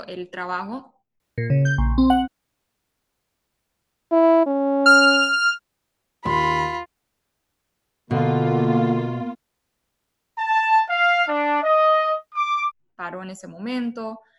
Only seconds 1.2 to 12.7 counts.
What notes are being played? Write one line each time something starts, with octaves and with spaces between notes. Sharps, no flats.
A#2
C#3
G6
A#1
C4
F#5
E4
C#4
F6
D#2 F4 B5 C6
B2 D3 A#3 F4
A5
F5
D4
D#5
D6